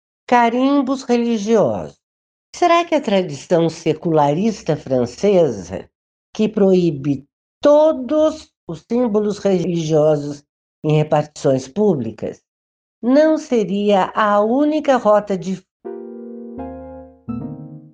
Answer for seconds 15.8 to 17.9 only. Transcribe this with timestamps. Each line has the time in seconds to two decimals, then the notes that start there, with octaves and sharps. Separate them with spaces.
15.84 A#3 F4 G4 A#4 B4
16.57 D#2 C4 A#4 C5 F5 G#5
17.27 A1 D#2 A#2 A3 B3 E6
17.40 D3 D#3 A#3 C4 D#4